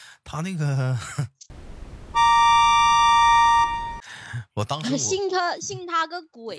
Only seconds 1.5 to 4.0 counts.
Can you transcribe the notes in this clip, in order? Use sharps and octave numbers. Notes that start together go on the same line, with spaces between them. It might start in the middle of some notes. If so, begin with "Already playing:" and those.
A#5 D6